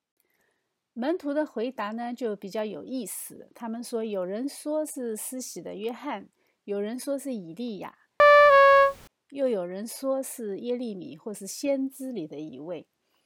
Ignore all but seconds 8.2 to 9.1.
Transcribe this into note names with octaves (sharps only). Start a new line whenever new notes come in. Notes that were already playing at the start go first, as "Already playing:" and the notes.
Already playing: D5
C#5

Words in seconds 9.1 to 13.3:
又有人说是耶利米或是先知里的一位。